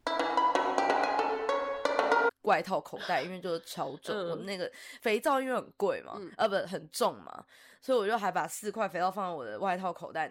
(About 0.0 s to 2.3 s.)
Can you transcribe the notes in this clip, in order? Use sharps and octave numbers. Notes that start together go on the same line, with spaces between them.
E4
E3
B5
F#3
G4
G#3
G#5
A4
C#5
D5
A3
A#4